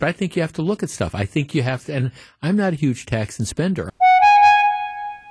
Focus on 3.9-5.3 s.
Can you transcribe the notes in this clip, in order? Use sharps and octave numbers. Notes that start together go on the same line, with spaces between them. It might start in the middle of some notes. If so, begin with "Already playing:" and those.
F#5
G#5
G#5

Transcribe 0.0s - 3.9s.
But I think you have to look at stuff. I think you have to, and I'm not a huge tax and spender.